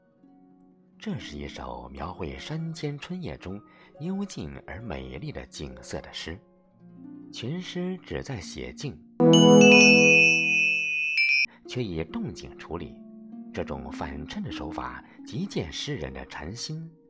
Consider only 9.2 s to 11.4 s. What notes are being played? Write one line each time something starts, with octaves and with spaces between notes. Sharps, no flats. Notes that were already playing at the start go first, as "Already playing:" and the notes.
Already playing: E3 G#3 B3
F#7
E7
D#7
E7
D7
D#7